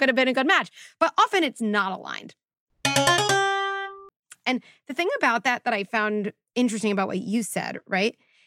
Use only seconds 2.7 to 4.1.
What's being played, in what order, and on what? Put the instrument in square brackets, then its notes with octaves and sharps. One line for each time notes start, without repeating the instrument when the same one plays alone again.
[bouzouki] C#4
C#4
F4
G#4
G4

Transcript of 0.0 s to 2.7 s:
Could have been a good match. But often it's not aligned.